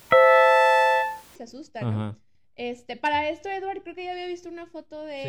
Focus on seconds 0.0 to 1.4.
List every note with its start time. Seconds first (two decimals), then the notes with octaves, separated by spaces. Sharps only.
0.12 C5 E5 A5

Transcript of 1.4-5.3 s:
se asusta, ¿no? Ajá. Este, para esto Edward creo que ya había visto una foto de Sí.